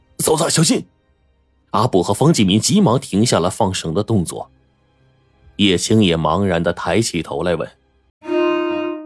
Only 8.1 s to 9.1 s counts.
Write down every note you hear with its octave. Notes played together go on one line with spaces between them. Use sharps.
D#4 F4